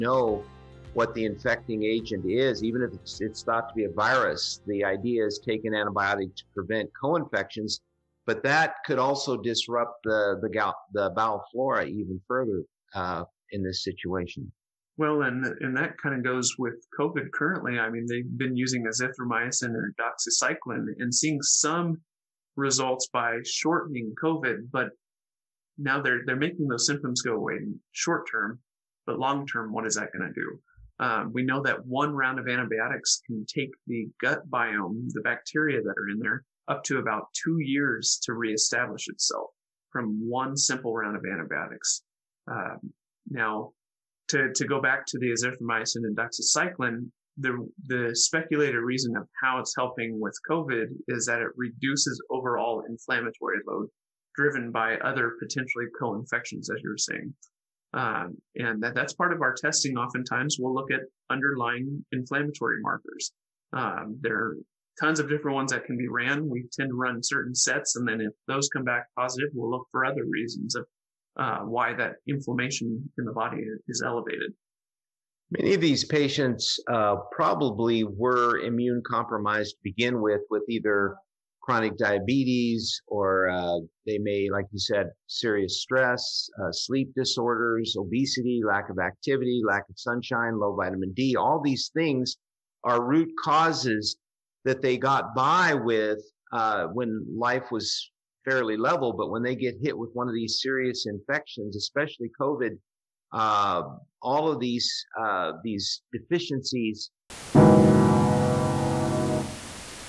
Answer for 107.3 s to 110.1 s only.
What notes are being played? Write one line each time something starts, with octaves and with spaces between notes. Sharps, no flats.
F#1 G#2 B2 D#3 E3 F#3